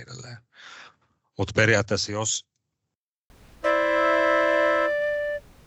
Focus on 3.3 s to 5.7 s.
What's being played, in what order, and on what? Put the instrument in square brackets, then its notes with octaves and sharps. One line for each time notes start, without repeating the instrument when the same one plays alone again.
[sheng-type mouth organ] E4 C5 E5 [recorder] D5